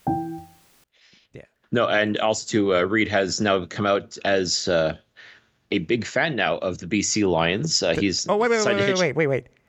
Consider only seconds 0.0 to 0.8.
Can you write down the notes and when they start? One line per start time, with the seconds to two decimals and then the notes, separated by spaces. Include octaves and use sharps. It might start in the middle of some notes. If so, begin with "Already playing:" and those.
0.07 E3 G5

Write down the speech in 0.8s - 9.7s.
No, and also too, uh, Reed has now come out as uh, a big fan now of the BC Lions. Uh, he's Oh wait, wait, wait, wait, hitch- wait, wait, wait.